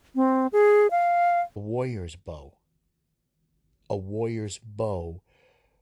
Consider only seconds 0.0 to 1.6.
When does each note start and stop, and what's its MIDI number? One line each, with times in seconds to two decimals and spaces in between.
0.15 0.47 60
0.53 0.87 68
0.91 1.40 77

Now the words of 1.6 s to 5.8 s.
warrior's bow. A warrior's bow,